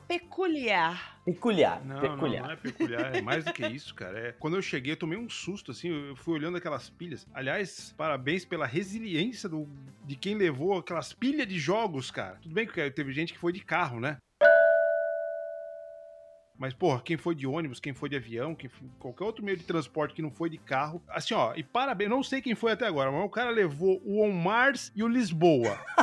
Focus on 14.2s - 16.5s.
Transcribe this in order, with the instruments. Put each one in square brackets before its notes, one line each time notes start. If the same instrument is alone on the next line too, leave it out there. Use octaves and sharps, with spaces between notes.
[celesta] D5 E5 F#6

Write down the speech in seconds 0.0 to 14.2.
peculiar. Peculiar. Não, peculiar. não, não é peculiar, é mais do que isso, cara. É, quando eu cheguei, eu tomei um susto, assim, eu fui olhando aquelas pilhas. Aliás, parabéns pela resiliência do, de quem levou aquelas pilhas de jogos, cara. Tudo bem que teve gente que foi de carro, né?